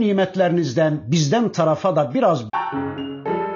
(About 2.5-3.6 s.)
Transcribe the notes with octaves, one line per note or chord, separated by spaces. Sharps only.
G5 A5 A#5 C#6 E6 F#6
G#2 C#3
C#3 F7
F3 G3 G#3 A4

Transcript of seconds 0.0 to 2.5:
nimetlerinizden bizden tarafa da biraz